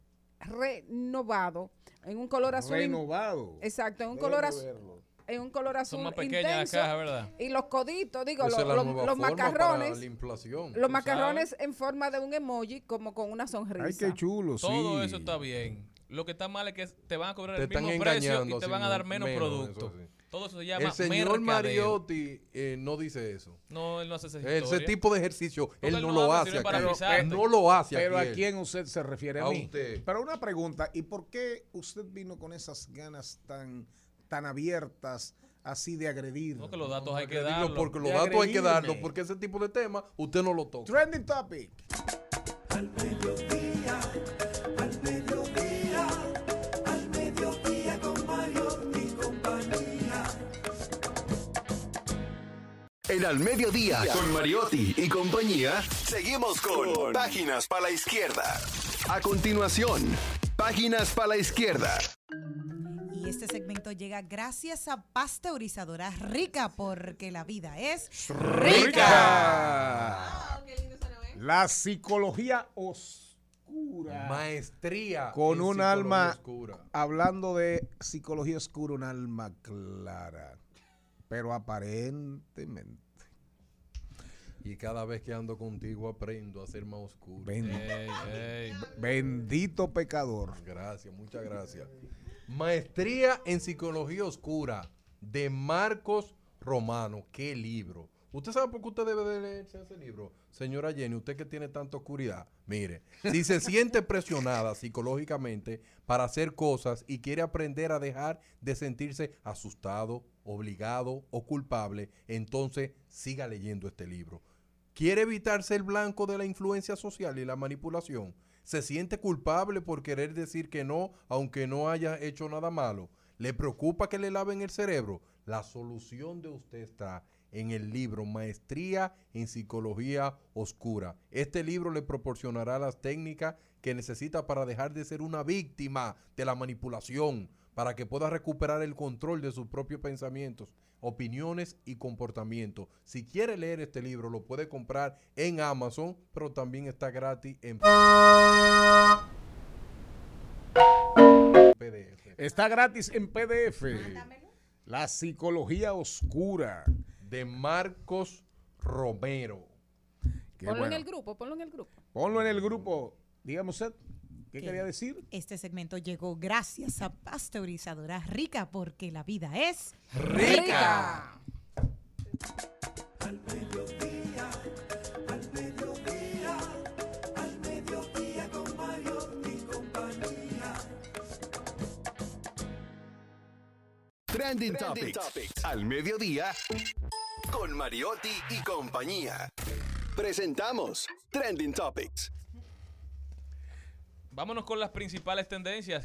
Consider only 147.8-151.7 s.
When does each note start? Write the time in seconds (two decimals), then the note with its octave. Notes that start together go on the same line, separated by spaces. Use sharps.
147.84 G#3 D#5 D#6
150.76 B4 F5 F#5 A#5
151.16 A#3 C#4 A#4 D5 B5
151.54 F#4 C5 D#5 F5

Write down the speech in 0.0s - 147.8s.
renovado en un color azul. Renovado. Exacto, en un color azul. En un color azul Son más pequeñas intenso. ¿verdad? Y los coditos, digo, los, los- macarrones. Los ¿Tú macarrones en forma de un emoji, como con una sonrisa. Ay, qué chulo, sí. Todo eso está bien. Lo que está mal es que te van a cobrar Te el mismo precio y engañando, te van a dar menos, menos, producto. eso sí. Todo eso se llama El señor mercadeo. Mariotti eh, no dice eso. No, él no hace Ese historia. tipo de ejercicio, él él no no lo hace aquí. avisarte. No lo hace Pero aquí a él. quién usted se refiere a, A mí. usted. Pero una pregunta, ¿y por qué usted vino con esas ganas tan tan abiertas así de agredir. No, que los datos hay que darlos. porque los datos hay que darlos, porque ese tipo de tema usted no lo toca. Trending topic. Al mediodía, al mediodía, al mediodía con Mario y compañía. En Al Mediodía, con Mariotti y compañía, seguimos con Páginas para la Izquierda. A continuación, Páginas para la Izquierda. Y este segmento llega gracias a Pasteurizadora Rica, porque la vida es Rica. La psicología oscura. Maestría. Con un alma, oscura. hablando de psicología oscura, un alma clara. Pero aparentemente. Y cada vez que ando contigo aprendo a ser más oscuro. Ben- Ey, ey. Bendito pecador. Gracias, muchas gracias. Maestría en Psicología Oscura de Marcos Romano. ¿Qué libro? ¿Usted sabe por qué usted debe de leerse ese libro? Señora Jenny, usted que tiene tanta oscuridad. Mire, si se siente presionada psicológicamente para hacer cosas y quiere aprender a dejar de sentirse asustado, obligado o culpable, entonces siga leyendo este libro. ¿Quiere evitar ser blanco de la influencia social y la manipulación? ¿Se siente culpable por querer decir que no, aunque no haya hecho nada malo? ¿Le preocupa que le laven el cerebro? La solución de usted está en el libro Maestría en Psicología Oscura. Este libro le proporcionará las técnicas que necesita para dejar de ser una víctima de la manipulación, para que pueda recuperar el control de sus propios pensamientos, opiniones y comportamientos. Si quiere leer este libro, lo puede comprar en Amazon, pero también está gratis en